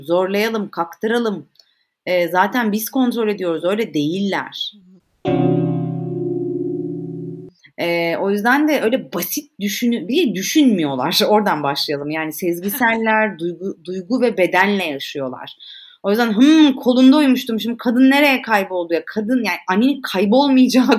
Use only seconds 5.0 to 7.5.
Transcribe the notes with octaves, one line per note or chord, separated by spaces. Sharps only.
C3 E3 C#4 D4 F4 F#4